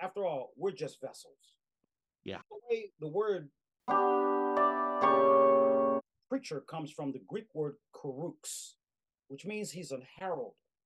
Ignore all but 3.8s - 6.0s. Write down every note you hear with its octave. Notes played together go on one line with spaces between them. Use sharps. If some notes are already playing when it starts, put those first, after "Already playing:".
B3 D4 G4
D5 E5
A#2 C#3 G4 C#6